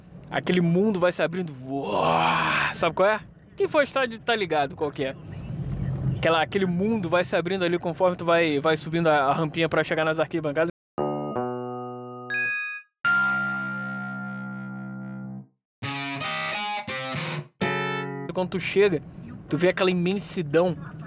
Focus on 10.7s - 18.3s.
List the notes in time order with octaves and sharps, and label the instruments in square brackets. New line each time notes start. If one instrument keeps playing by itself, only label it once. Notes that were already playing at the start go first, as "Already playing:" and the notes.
[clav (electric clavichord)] D2 [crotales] D#6
[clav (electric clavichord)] B2
[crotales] G#6 D#7
[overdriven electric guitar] C2 [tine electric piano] F6
[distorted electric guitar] C#3
G4 D#5
D#5 G#5
C4 G4
D#3 F3
[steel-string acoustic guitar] C#3 [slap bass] F#3 [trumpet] A4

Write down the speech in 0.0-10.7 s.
aquele mundo vai se abrindo. Uou, sabe qual é? Quem for estádio tá ligado qual que é. Aquela, aquele mundo vai se abrindo ali conforme tu vai, vai subindo a, a rampinha para chegar nas arquibancadas.